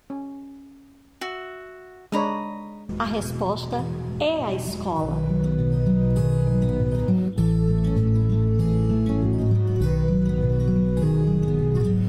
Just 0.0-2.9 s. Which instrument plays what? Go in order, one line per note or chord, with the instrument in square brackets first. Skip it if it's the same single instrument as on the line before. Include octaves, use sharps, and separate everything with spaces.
[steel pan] C#4
[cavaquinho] F#4 E5
[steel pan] G#3 D4 C#5 [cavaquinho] D#5 A#5 B5